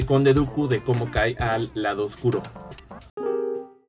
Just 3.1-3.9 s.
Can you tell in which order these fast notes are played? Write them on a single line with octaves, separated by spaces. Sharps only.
G#4 C4 A#4 G4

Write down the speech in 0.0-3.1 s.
Conde Dooku de cómo cae al lado oscuro.